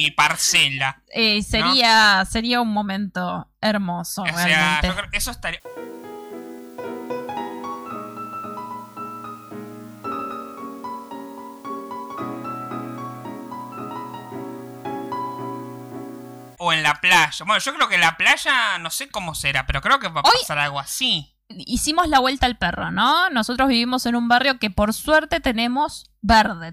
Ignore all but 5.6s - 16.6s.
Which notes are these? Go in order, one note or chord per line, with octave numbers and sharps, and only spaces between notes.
B4
G3 B3 E4 A#4
G#4
G3 B3 E4
B4
G3 B3 E4 A#4
B4
G#5
G3 B3 E4 A#5
C#6
E6
A#2 G#3 D#4 D#6
E6
E6
A#2 G#3 D#4 D#6
B5
B5
A#2 G#3 D#4 E6
D#6
A#2 G#3 D#4
G3 A#3 C#4 E6
D#6
E6
D#6
G3 A#3 C#4 C#6
B5
G3 A#3 C#4 A#5
B5
G3 A#3 C#4 C#6
B5
C#6
B2 G#3 C#4 E4 D#6
E6
B2 G#3 C#4 E4 D#6
C#6
B2 G#3 C#4 E4 A#5
B5
E6
B2 G#3 C#4 E4 D#6
A#5
B5
A#5
B2 G3 C#4 E4
B2 G3 C#4 E4 G#5
B5
B2 G3 C#4 E4
B2 G3 C#4 E4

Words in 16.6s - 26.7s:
O en la playa. Bueno, yo creo que en la playa no sé cómo será, pero creo que va a Hoy- pasar algo así. Hicimos la vuelta al perro, ¿no? Nosotros vivimos en un barrio que por suerte tenemos verde.